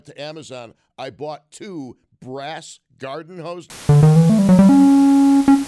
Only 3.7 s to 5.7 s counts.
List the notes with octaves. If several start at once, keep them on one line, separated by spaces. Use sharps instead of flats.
D3
D#3
E3
A3
G3
F#3
G3
C#4
C#4